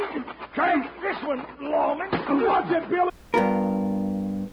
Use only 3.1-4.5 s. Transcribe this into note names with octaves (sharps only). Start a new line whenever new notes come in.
G2 B3 F4 A#4